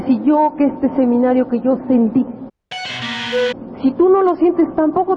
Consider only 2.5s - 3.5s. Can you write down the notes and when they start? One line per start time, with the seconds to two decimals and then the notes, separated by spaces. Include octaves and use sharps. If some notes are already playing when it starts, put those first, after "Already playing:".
2.72 F#5
2.86 B2 C5
3.02 A#3 B3
3.32 B4